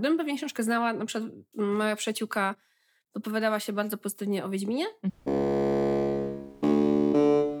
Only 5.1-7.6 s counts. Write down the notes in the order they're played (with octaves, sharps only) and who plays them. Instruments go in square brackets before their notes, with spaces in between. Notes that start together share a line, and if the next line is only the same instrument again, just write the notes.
[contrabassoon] C#2
D2
D3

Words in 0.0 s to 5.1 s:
Gdybym pewnie książkę znała, na przykład moja przyjaciółka opowiadała się bardzo pozytywnie o Wiedźminie mhm.